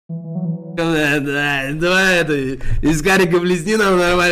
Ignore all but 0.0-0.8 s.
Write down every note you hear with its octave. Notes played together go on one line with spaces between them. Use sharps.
E3
E3
F#3
E3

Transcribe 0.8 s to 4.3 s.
давай это, из карика блесни нам